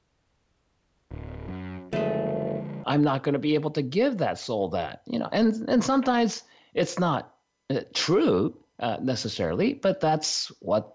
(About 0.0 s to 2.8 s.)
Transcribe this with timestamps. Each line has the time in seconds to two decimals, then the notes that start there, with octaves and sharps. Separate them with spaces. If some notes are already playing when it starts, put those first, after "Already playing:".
1.11 D1
1.48 F#2
1.93 F#1 D3 F3 G#3 A3 G#4